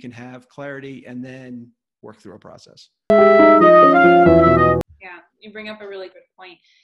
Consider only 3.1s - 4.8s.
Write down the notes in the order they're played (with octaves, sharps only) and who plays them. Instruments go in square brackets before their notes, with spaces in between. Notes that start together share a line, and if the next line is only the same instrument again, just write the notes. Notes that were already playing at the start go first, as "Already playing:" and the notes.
Already playing: [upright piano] G#3 [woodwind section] E5
[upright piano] G4
D#4
[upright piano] F3 [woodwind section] D#5
[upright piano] C#4
[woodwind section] F5
[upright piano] F3
[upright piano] E2 [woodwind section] E5
[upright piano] B2 [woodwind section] E5
[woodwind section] D#5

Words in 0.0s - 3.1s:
can have clarity and then work through a process?